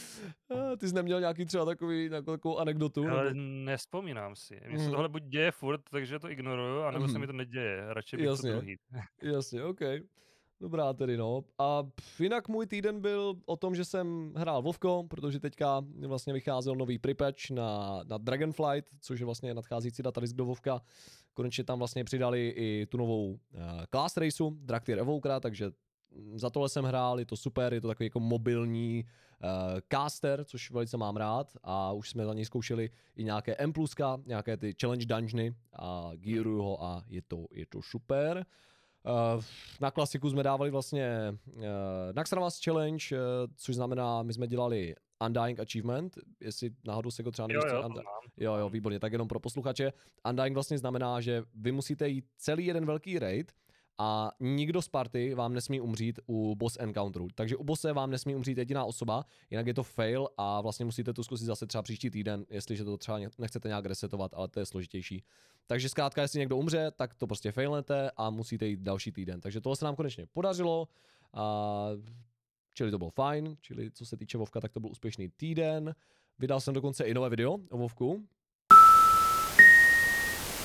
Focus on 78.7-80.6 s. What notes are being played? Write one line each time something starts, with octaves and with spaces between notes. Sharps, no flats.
E6
A#6